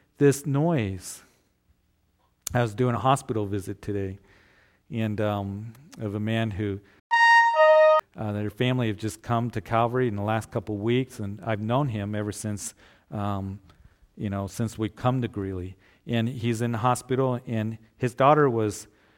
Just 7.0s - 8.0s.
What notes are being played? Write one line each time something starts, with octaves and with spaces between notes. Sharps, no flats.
A#5
D#5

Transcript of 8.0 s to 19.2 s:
uh, their family have just come to Calvary in the last couple of weeks, and I've known him ever since, um, you know, since we come to Greeley. And he's in the hospital, and his daughter was